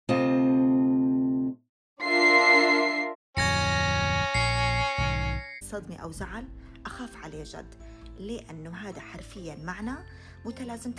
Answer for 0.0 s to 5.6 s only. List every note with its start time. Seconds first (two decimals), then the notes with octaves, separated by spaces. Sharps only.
0.09 D2 C3 C4 F4 D#5 A5
2.03 D4 F4 A#4 E5 C7
3.37 D1 F2 C#4 G#6 A#6 C#7
4.34 A#1 C7 C#7
4.98 B1 G#2 D#3